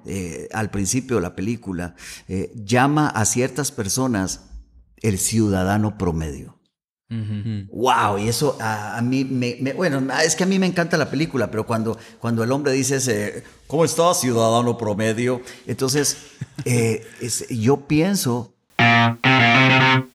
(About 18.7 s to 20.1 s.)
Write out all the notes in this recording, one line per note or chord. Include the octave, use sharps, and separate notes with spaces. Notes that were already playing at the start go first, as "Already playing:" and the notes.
A#2
C3
A#2
C3
C3
C3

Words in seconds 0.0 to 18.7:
eh, al principio de la película, llama a ciertas personas el ciudadano promedio. Uh -huh. Wow, y eso a, a mí me, me, bueno, es que a mí me encanta la película, pero cuando, cuando el hombre dice ese, ¿cómo estás, ciudadano promedio? Entonces, es, yo pienso